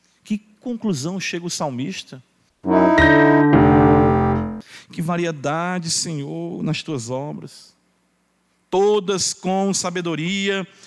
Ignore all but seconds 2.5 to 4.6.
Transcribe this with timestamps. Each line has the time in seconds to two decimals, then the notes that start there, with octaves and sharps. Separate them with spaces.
2.66 F#2 D#4 E4
2.98 D3 G6 A#6
3.53 F1 G4